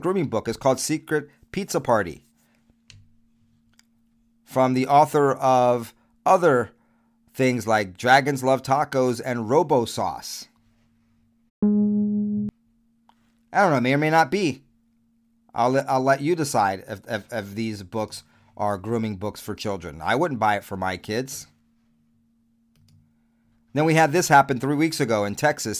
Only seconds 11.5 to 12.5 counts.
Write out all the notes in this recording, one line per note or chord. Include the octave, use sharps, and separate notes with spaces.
G#3